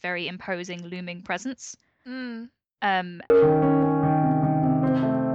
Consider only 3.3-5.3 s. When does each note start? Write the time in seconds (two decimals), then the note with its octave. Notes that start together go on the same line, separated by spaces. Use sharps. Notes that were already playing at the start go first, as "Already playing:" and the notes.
Already playing: C#4 A#4
3.42 D#3
3.62 C#4
3.82 C#4
4.03 D#3
4.23 C3
4.43 D#3
4.63 C3
4.83 C4
5.03 A3